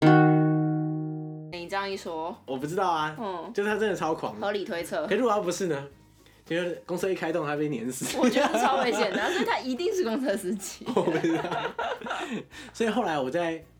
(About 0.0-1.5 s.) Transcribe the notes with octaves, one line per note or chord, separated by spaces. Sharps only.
D#3 F#4